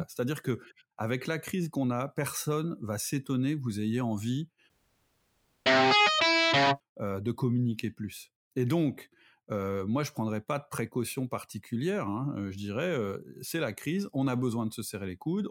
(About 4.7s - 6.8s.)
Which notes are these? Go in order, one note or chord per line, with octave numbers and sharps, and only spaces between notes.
C3
G#4
D#5
E4
C#3